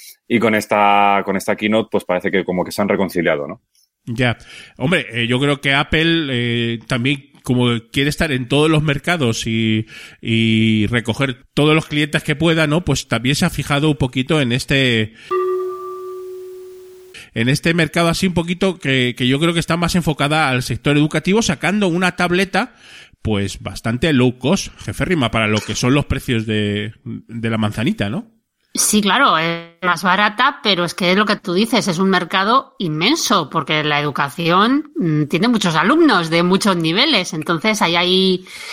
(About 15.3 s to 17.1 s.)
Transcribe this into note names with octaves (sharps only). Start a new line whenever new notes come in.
F#4 D6